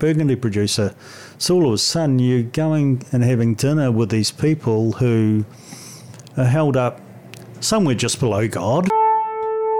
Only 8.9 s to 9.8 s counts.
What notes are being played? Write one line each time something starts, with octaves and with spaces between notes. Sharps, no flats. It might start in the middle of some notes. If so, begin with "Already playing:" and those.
Already playing: A4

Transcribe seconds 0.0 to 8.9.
Burgundy producer." So all of a sudden, you're going and having dinner with these people who are held up somewhere just below God